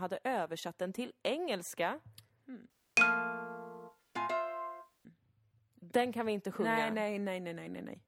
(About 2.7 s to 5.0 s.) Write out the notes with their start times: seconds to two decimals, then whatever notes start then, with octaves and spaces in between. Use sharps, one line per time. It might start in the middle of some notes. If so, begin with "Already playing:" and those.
2.97 F3 A3 A#3 F6 D#7
4.15 A2 F4 G#5
4.29 F4 C5 E5